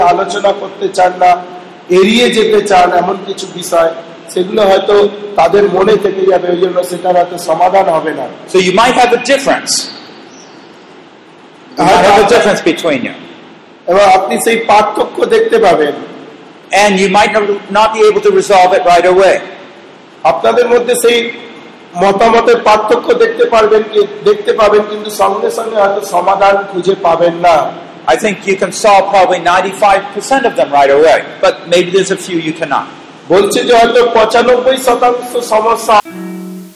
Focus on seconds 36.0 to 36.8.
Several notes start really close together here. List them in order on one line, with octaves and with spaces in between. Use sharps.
E4 F#3 G#3